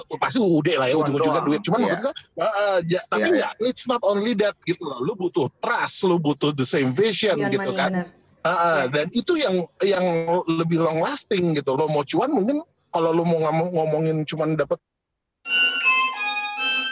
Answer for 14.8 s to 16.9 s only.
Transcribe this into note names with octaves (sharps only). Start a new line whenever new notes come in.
F6 F#6
C6 E7
G#5 D#6
E6 G6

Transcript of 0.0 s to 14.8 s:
eh, pasti UUD lah ya ujung-ujungnya doang. duit cuman Iya. maksud gua eh, eh, ja- tapi Iya, nggak it's not only that gitu loh lu butuh trust lu butuh the same vision Beyond gitu money, kan bener. Ah, ah, Iya. dan itu yang yang lebih long lasting gitu lo mau cuan mungkin kalau lo mau ngomong, ngomongin cuman dapat